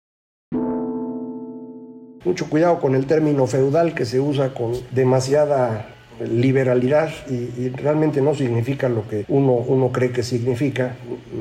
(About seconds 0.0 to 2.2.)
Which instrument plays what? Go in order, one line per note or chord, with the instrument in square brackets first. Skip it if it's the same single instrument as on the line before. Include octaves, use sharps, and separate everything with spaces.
[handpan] B3 C4 D#4 E4 A4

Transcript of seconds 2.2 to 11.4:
Mucho cuidado con el término feudal que se usa con demasiada liberalidad y, realmente no significa lo que uno, uno cree que significa.